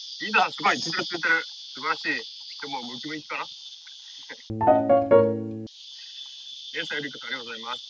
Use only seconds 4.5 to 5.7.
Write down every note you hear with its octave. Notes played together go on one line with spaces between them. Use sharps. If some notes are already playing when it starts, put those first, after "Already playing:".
Already playing: A2
A5
C#4 D#5 F#5
C#5 F5
A2 A#4 C#5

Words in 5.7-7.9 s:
皆さん、ゆりこさんありがとうございます。